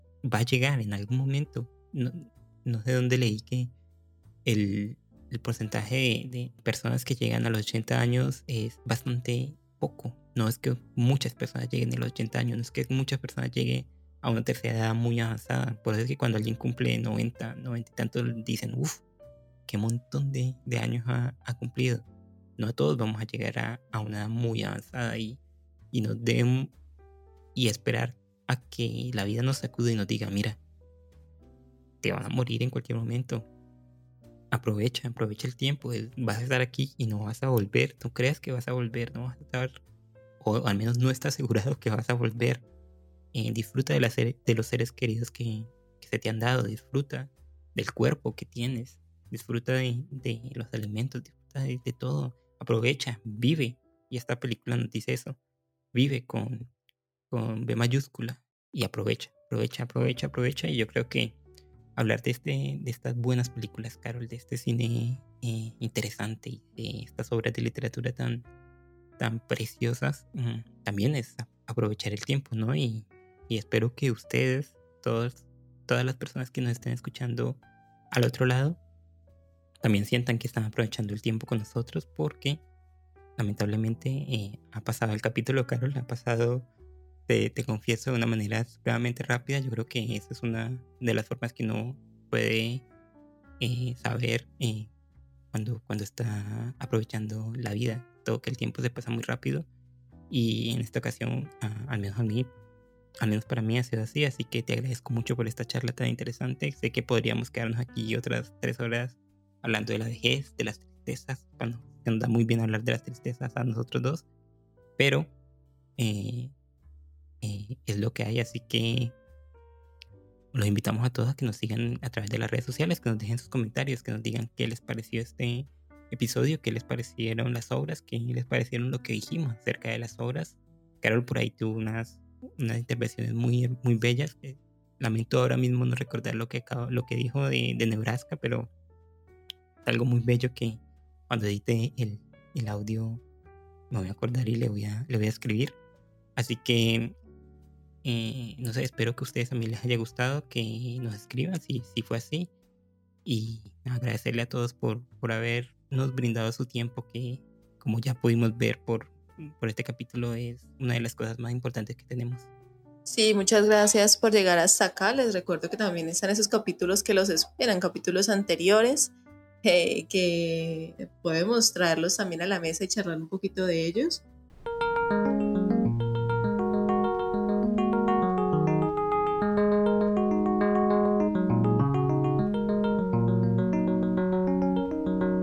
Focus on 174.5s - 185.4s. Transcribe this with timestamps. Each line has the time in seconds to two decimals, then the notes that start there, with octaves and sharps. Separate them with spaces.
174.66 A#4
174.81 A#4
174.96 A#4
175.11 G#3
175.25 C#4
175.40 G#4
175.55 F#3
175.70 A#3
175.85 A#2
176.00 A#4
176.15 A#4
176.30 A#4
176.44 G#3
176.59 F#4
176.74 G#3
176.89 F#4
177.04 A#4
177.19 A#4
177.34 G#3
177.49 G#3
177.63 A#3
177.78 F#4
177.93 A#4
178.08 F#4
178.22 F#3
178.38 G#4
178.53 D#3
178.67 D#4
178.82 G#4
178.97 G#4
179.12 G#4
179.27 G#4
179.42 G#3
179.57 G#3
179.72 G#3
179.86 A#4
180.01 G#3
180.17 F#4
180.31 D#4
180.46 F#4
180.61 G#3
180.75 F#4
180.90 G#3
181.05 G#3
181.20 D#4
181.35 F#3
181.50 A#2
181.64 G#4
181.80 C#3
181.94 F#4
182.09 D#4
182.24 F#4
182.39 G#3
182.54 A#4
182.69 G#3
182.84 A#4
182.99 F#3
183.13 A#2
183.28 F#3
183.43 A#3
183.58 F#3
183.73 D#4
183.88 F#3
184.03 F#3
184.18 F#3
184.32 F#3
184.47 C#4
184.62 C#4
184.76 A#4
184.91 D#4
185.07 F#3
185.21 F#3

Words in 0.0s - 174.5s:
va a llegar en algún momento. No, no sé dónde leí que el, el porcentaje de, personas que llegan a los 80 años es bastante poco. No es que muchas personas lleguen a los 80 años, no es que muchas personas lleguen a una tercera edad muy avanzada. Por eso es que cuando alguien cumple 90, 90 y tantos dicen, uff, qué montón de, años ha, cumplido. No todos vamos a llegar a, a una edad muy avanzada y, y nos deben y esperar a que la vida nos sacude y nos diga, mira, te van a morir en cualquier momento aprovecha, aprovecha el tiempo. Vas a estar aquí y no vas a volver. No creas que vas a volver, no vas a estar, o al menos no estás asegurado que vas a volver. Eh, disfruta de, de los seres queridos que, se te han dado, disfruta del cuerpo que tienes, disfruta de, los alimentos, disfruta de, todo. Aprovecha, vive. Y esta película nos dice eso. Vive con, con B mayúscula y aprovecha, aprovecha, aprovecha, aprovecha. Y yo creo que hablar de, este, de estas buenas películas, Carol, de este cine eh, interesante y de estas obras de literatura tan, tan preciosas, mm, también es aprovechar el tiempo, ¿no? Y, espero que ustedes, todos, todas las personas que nos estén escuchando al otro lado, también sientan que están aprovechando el tiempo con nosotros porque lamentablemente eh, ha pasado el capítulo, Carol, ha pasado te, confieso de una manera supremamente rápida. Yo creo que esa es una de las formas que uno puede eh, saber eh, cuando, cuando está aprovechando la vida. Todo que el tiempo se pasa muy rápido. Y en esta ocasión, al menos a mí, al menos para mí ha sido así. Así que te agradezco mucho por esta charla tan interesante. Sé que podríamos quedarnos aquí otras tres horas hablando de la vejez, de las tristezas. Bueno, nos da muy bien hablar de las tristezas a nosotros dos. Pero eh, eh, es lo que hay. Así que los invitamos a todos a que nos sigan a través de las redes sociales, que nos dejen sus comentarios, que nos digan qué les pareció este episodio, qué les parecieron las obras, qué les parecieron lo que dijimos acerca de las obras. Carol por ahí tuvo unas, unas intervenciones muy, muy bellas. lamento ahora mismo no recordar lo que, lo que dijo de, de Nebraska, pero es algo muy bello que cuando edite el, el audio me voy a acordar y le voy a, le voy a escribir. Así que eh, no sé, espero que a ustedes también les haya gustado, que nos escriban si, si fue así. Y agradecerle a todos por, por habernos brindado su tiempo, que como ya pudimos ver por, por este capítulo es una de las cosas más importantes que tenemos. Sí, muchas gracias por llegar hasta acá. Les recuerdo que también están esos capítulos que los esperan, capítulos anteriores, eh, que podemos traerlos también a la mesa y charlar un poquito de ellos